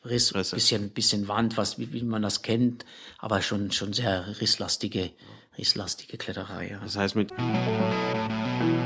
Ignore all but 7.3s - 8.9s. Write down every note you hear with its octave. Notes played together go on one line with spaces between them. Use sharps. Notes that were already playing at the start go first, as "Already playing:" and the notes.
Already playing: F#4
B2 E3
A2
B2 F#3
A2 A3
F#3
B2
A2
A2
B2
E3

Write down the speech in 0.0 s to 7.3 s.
Riss, Risse. bisschen, bisschen Wand, was, wie, wie man das kennt, aber schon, schon sehr risslastige, risslastige Kletterei, ja. Das heißt, mit